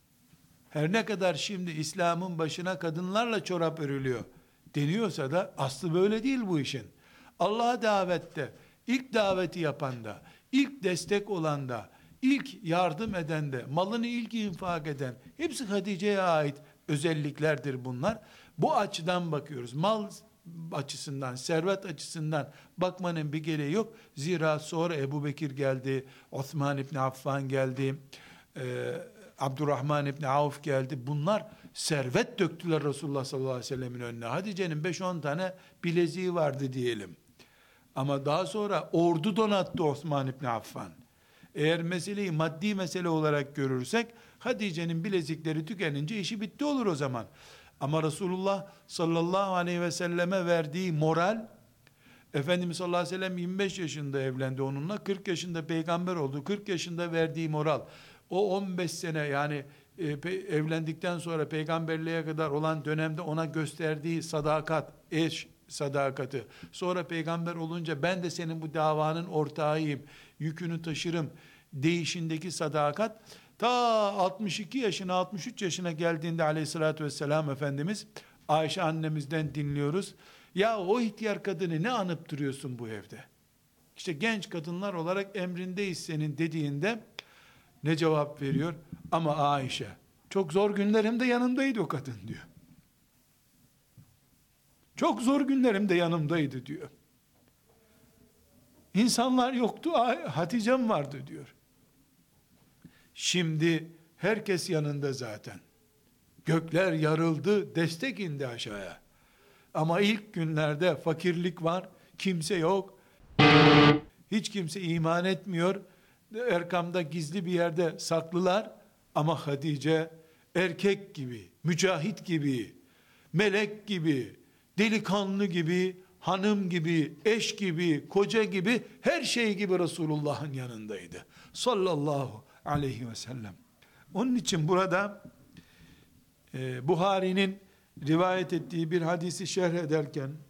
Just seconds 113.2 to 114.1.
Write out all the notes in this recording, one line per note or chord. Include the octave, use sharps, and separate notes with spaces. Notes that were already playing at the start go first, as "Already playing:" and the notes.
D3 D#3